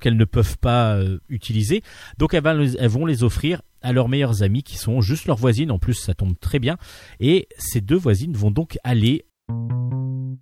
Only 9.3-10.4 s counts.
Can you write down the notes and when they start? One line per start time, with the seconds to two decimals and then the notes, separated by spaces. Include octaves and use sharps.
9.49 A#2
9.70 B2
9.91 C3